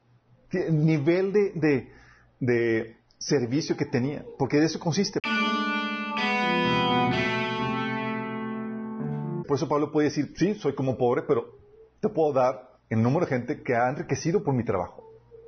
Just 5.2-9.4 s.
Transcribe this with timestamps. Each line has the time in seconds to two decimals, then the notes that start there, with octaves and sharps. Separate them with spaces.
5.25 A3 D4
5.35 G#3
5.46 A3
6.18 G#3 B3
6.42 F3
6.65 C3
6.89 B2
7.07 C3
7.12 B2 A3
7.59 C3
9.00 D3
9.23 F3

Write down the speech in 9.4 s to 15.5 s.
Por eso Pablo puede decir, sí, soy como pobre, pero te puedo dar el número de gente que ha enriquecido por mi trabajo.